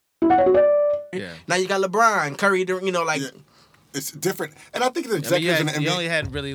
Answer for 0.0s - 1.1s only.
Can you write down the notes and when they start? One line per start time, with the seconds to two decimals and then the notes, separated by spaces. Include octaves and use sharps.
0.22 E4
0.30 F#5
0.38 C#5
0.46 F#4
0.54 D5